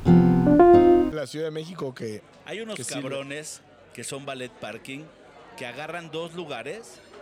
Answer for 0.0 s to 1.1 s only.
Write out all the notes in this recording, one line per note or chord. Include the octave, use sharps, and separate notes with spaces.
C3 F3 B3
D4
F4
C4 D#4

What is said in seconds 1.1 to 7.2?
la Ciudad de México que... Hay unos que sirve. cabrones que son ballet parking que agarran dos lugares